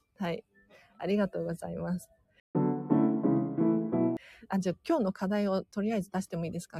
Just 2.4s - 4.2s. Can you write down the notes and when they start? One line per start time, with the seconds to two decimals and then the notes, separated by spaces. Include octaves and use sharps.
2.55 D3 F#3 B3
2.90 D3 A3 C#4 E4
3.23 C#3 E3 G#3 C#4
3.58 E3 A3 E4
3.92 B2 F#3 B3 E4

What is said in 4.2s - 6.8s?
あ、じゃあ今日の課題をとりあえず出してもいいですか？